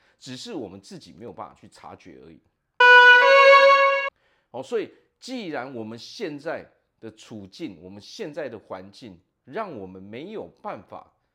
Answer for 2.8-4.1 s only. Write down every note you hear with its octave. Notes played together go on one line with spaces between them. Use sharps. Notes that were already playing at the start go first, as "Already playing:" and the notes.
Already playing: B4
C#5